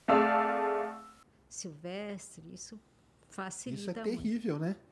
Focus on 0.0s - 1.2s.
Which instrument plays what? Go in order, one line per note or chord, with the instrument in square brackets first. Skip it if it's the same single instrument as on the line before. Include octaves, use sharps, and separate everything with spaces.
[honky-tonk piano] C2 A3 G#4 D5 F5 E6